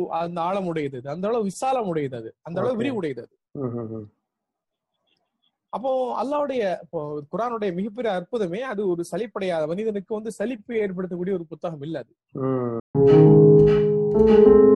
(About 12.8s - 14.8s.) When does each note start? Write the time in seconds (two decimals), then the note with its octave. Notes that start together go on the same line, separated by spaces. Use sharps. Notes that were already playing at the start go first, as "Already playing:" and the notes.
12.95 C#3
13.10 D#3
13.26 G#3
14.14 A3
14.29 G#3
14.46 C4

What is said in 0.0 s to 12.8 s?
அந்த ஆழம் உடையது. அந்த அளவு விசாலம் உடையது அது அந்த அளவு Okay. விரிவுடையது அது. அப்போ அல்லாவுடைய இப்போ குரானுடைய மிகப்பெரிய அற்புதமே அது ஒரு சலிப்படையாத மனிதனுக்கு வந்து சலிப்பு ஏற்படுத்தக்கூடிய ஒரு புத்தகம் இல்ல அது.